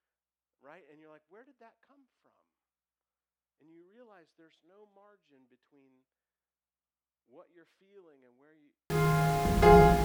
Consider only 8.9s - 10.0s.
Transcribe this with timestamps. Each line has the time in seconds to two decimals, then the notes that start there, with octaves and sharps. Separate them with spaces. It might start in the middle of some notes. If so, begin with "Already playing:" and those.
Already playing: D#3 F4 G#4
9.45 F3
9.57 F3
9.62 F4 G#4
9.69 D3
9.81 D3
9.89 D#3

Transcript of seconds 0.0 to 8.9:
Right? And you're like, where did that come from? And you realize there's no margin between what you're feeling and where, you,